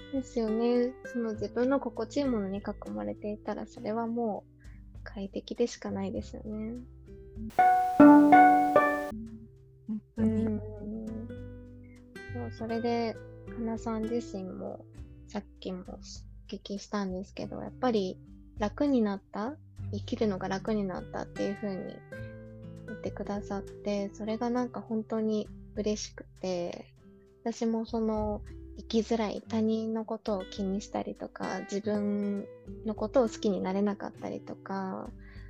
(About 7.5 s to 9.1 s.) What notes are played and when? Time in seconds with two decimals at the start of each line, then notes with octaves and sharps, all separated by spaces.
7.59 F#5
8.00 D4
8.32 F#5
8.76 D5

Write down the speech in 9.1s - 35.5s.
本当に。うんそうそれで、かなさん自身も、さっきもお聞きしたんですけど、やっぱり楽になった生きるのが楽になったっていう風に言ってくださって、それがなんか本当に嬉しくて、私もその、生きづらい他人のことを気にしたりとか、自分のことを好きになれなかったりとか、